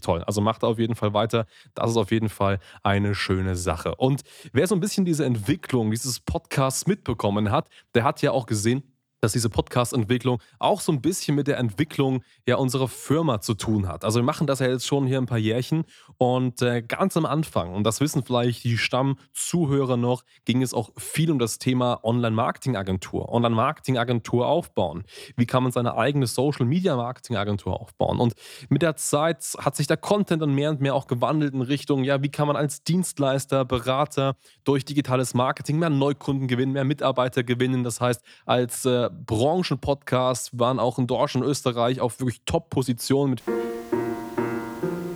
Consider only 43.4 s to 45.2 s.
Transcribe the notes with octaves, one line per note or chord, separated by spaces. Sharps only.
A#3 F4
A#2
A#2
F3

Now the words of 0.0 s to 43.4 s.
toll. Also macht auf jeden Fall weiter. Das ist auf jeden Fall eine schöne Sache. Und wer so ein bisschen diese Entwicklung dieses Podcasts mitbekommen hat, der hat ja auch gesehen, dass diese Podcast-Entwicklung auch so ein bisschen mit der Entwicklung ja unserer Firma zu tun hat. Also wir machen das ja jetzt schon hier ein paar Jährchen und äh, ganz am Anfang, und das wissen vielleicht die Stammzuhörer noch, ging es auch viel um das Thema Online-Marketing-Agentur, Online-Marketing-Agentur aufbauen. Wie kann man seine eigene Social-Media-Marketing-Agentur aufbauen? Und mit der Zeit hat sich der Content dann mehr und mehr auch gewandelt in Richtung, ja, wie kann man als Dienstleister, Berater durch digitales Marketing mehr Neukunden gewinnen, mehr Mitarbeiter gewinnen. Das heißt, als äh, Branchenpodcasts waren auch in Deutschland und Österreich auf wirklich Top-Positionen mit